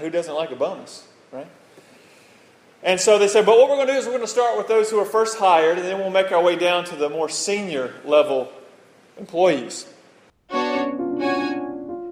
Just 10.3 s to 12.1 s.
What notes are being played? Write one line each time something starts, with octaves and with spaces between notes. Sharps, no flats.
B3 D4 F#4 C#5
C#4
F4
D4
C#4 F#4 C#5 G#5
D4
F4